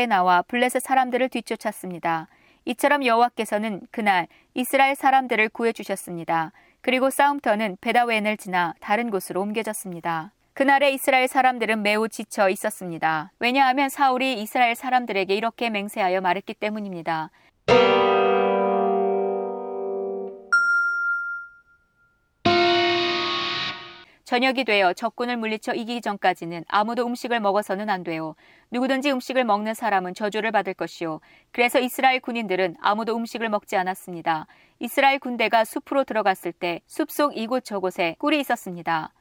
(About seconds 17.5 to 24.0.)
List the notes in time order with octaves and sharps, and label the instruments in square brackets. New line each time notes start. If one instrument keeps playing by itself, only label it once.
[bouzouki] G3 A#3 B3
[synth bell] F6
[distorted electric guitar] D#4 F#4 [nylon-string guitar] F4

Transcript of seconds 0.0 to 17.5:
나와 블레셋 사람들을 뒤쫓았습니다. 이처럼 여호와께서는 그날 이스라엘 사람들을 구해 주셨습니다. 그리고 싸움터는 베다웬을 지나 다른 곳으로 옮겨졌습니다. 그날의 이스라엘 사람들은 매우 지쳐 있었습니다. 왜냐하면 사울이 이스라엘 사람들에게 이렇게 맹세하여 말했기 때문입니다.